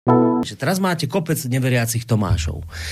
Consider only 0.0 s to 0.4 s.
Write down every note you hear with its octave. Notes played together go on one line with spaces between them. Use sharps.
B2 B3 E4 A4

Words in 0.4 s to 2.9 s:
že teraz máte kopec neveriacich Tomášov.